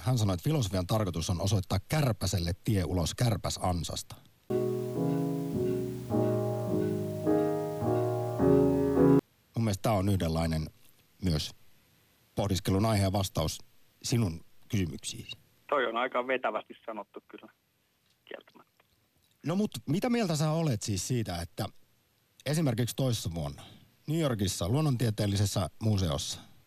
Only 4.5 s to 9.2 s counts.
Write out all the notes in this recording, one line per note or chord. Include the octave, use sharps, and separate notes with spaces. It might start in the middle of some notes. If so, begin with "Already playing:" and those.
Already playing: B2 G#3 D#4 F#4
C#3 E3 A#3
C#2 B2 F#3 C#4
A#2 G#3 D#4 F#4
G#2 D#3 F#3
D#3 A#3 D#4 G#4
A#2 A#3 D#4 F#4
E2 C#3 F#3
C#3 E3 B3 F#4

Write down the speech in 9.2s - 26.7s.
Mun mielestä tämä on yhdenlainen myös pohdiskelun aihe ja vastaus sinun kysymyksiin. Toi on aika vetävästi sanottu kyllä, kieltämättä. No mutta mitä mieltä sä olet siis siitä, että esimerkiksi toissa vuonna New Yorkissa luonnontieteellisessä museossa